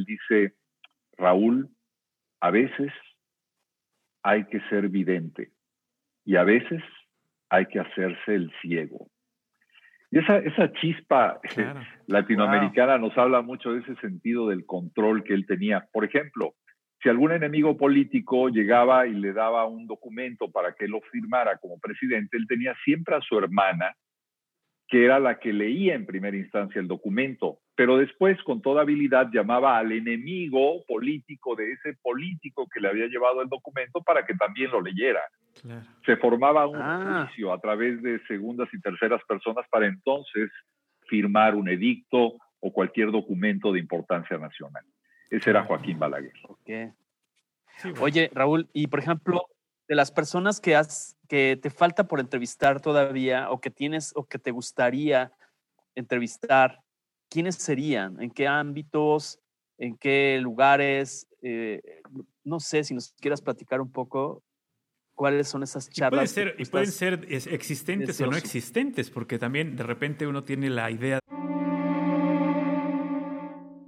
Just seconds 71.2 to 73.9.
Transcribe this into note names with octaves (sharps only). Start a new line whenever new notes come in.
F3 C#4 D4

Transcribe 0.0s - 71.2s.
dice, Raúl, a veces hay que ser vidente y a veces hay que hacerse el ciego. Y esa, esa chispa latinoamericana nos habla mucho de ese sentido del control que él tenía. Por ejemplo, si algún enemigo político llegaba y le daba un documento para que lo firmara como presidente, él tenía siempre a su hermana que era la que leía en primera instancia el documento, pero después con toda habilidad llamaba al enemigo político de ese político que le había llevado el documento para que también lo leyera. Se formaba un ah. juicio a través de segundas y terceras personas para entonces firmar un edicto o cualquier documento de importancia nacional. Ese era Joaquín Balaguer. Oye, Raúl, y por ejemplo, de las personas que has que te falta por entrevistar todavía o que tienes o que te gustaría entrevistar, ¿quiénes serían? ¿En qué ámbitos? ¿En qué lugares? Eh, no sé si nos quieras platicar un poco cuáles son esas charlas. Y, pueden ser existentes o no existentes, porque también de repente uno tiene la idea